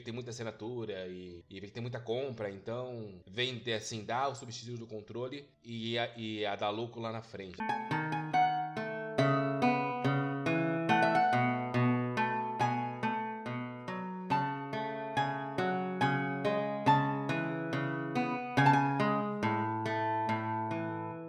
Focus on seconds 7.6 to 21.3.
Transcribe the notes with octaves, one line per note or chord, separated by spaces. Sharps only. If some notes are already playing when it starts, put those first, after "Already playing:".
Already playing: A3
G#5
D#3 A5
G#5
D#3 F#5
A3
C#3 E5
B3
C#3
E3
A3 F#5
E5
F#5
B2
B2
A3
B2 G#5
A3
B2
F#3
C#3 A5
A3
C#3 G#5
F#3
C#3 G#5
G#3
C#3 A5
E3
C#3
B3
C#3 G#5
A5
G#5
G#3
A2
A3
A2
E3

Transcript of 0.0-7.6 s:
que tem muita assinatura e, e ver que tem muita compra, então vem, assim, dar o subsídio do controle e a, e a lucro lá na frente.